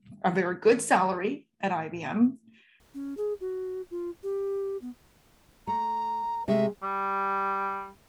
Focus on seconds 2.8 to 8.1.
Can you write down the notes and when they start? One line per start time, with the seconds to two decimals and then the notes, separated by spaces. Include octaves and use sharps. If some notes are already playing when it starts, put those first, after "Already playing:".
2.94 C#4
3.17 G#4
3.41 F#4
3.91 F4
4.23 G4
4.81 B3
5.67 A3 A#5
6.48 C3 G#3 A3 E5
6.83 G3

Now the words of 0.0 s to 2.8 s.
a very good salary at IBM,